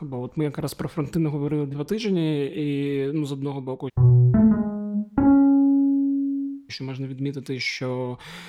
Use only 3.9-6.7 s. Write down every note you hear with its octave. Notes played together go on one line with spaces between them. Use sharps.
B2
A3
G#3
C#4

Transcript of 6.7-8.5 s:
що можна відмітити помітити, що